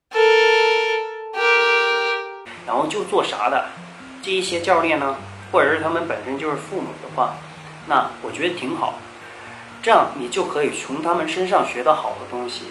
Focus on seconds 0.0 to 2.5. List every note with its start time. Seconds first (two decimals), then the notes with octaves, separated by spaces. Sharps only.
0.13 A4 A#4
1.35 G4 A#4